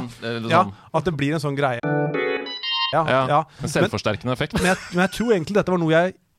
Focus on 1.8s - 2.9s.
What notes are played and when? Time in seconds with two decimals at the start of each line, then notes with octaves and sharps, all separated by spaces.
1.83 D3 E3 D4
2.14 C#4 F#4 G#4 A4 B4
2.46 B5
2.63 A#5 C6